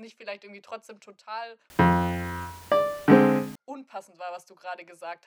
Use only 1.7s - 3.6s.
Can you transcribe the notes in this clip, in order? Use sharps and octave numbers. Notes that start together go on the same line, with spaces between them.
F2
D5
D3 G#3 C4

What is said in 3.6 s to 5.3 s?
unpassend war, was du gerade gesagt